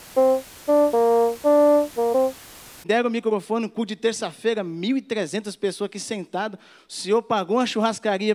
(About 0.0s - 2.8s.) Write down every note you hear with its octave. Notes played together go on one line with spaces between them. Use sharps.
C4
D4
A#3
D4
A#3
C4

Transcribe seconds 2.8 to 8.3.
deram o microfone, no culto de terça-feira, 1.300 pessoas aqui sentadas. O senhor pagou uma churrascaria